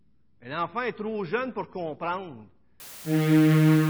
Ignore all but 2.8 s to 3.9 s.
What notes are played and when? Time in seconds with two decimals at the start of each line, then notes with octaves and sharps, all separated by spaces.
3.04 D#3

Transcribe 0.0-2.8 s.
Mais l'enfant est trop jeune pour comprendre.